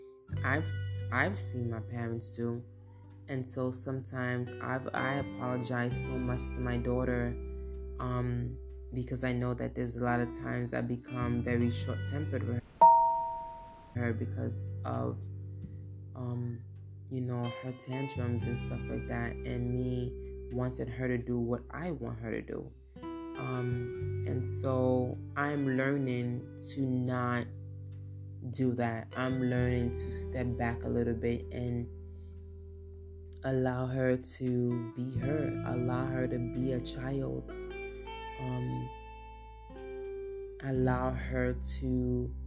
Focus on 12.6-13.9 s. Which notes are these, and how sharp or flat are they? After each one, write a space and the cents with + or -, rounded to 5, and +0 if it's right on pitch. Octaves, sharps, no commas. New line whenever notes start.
E5 +0 A#5 +0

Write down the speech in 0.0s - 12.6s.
I've I've seen my parents do. And so sometimes I've I apologize so much to my daughter um, because I know that there's a lot of times I become very short tempered with